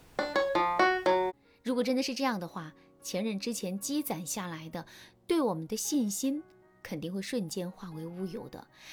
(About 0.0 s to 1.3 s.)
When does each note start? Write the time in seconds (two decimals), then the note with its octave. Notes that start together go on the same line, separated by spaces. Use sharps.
0.19 D4
0.36 C#5
0.55 F3
0.79 F#4
1.06 F#3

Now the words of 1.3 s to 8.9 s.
如果真的是这样的话，前任之前积攒下来的对我们的信心肯定会瞬间化为乌有的。